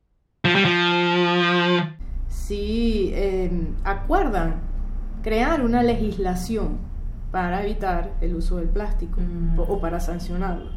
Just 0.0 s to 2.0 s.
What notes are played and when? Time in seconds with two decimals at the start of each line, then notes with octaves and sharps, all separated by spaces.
0.45 F3
0.55 G3
0.65 F3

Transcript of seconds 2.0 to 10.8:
sí em, acuerdan crear una legislación para evitar el uso del plástico mm. o, para sancionarlo.